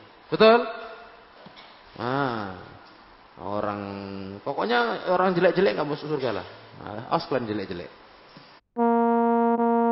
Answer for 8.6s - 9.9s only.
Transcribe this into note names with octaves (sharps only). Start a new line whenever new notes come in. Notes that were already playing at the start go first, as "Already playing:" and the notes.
A#3
A#3